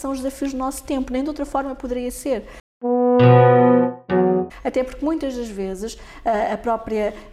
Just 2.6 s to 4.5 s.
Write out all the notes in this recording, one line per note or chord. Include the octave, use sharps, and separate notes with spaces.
B3
B2 F3
E2 F#3